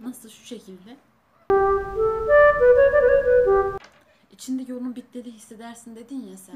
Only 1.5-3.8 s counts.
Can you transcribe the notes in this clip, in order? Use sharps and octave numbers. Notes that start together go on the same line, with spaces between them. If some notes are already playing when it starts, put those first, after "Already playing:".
Already playing: G4
A4
D5
B4
C#5
D5
B4
C#5
B4
G4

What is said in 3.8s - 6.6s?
İçinde yolun bittiğini hissedersin dedin ya Hı sen.